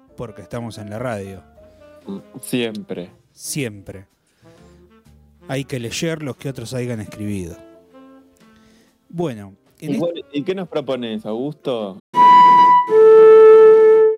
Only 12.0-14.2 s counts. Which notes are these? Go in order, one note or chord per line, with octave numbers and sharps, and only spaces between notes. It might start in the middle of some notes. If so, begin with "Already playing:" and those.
B5
A4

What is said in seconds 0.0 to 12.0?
porque estamos en la radio, Siempre. siempre. Hay que leer los que otros hayan escribido. Bueno, en ¿Y, cuál- y qué nos propones, Augusto?